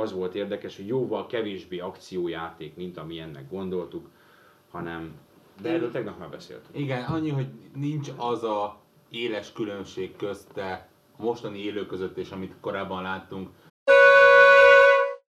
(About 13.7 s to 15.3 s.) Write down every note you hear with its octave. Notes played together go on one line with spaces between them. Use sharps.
B4 C#5